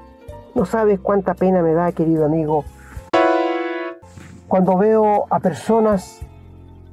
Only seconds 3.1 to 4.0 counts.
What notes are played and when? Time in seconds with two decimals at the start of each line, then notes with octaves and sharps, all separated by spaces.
3.13 E4 F4 B4 C#5 E5 F#5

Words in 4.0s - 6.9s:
cuando veo a personas